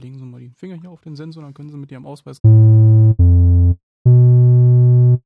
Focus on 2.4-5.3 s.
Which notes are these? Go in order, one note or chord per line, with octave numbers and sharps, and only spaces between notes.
A2
F2
B2